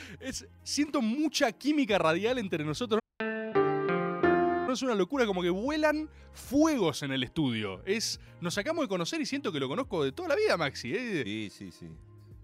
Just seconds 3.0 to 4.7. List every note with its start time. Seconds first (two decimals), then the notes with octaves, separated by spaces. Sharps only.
3.20 A3
3.55 D3 G4
3.89 F3
4.23 F2 F4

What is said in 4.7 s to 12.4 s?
No es una locura, como que vuelan fuegos en el estudio. Es, nos acabamos de conocer y siento que lo conozco de toda la vida, Maxi. ¿eh? Sí, sí, sí.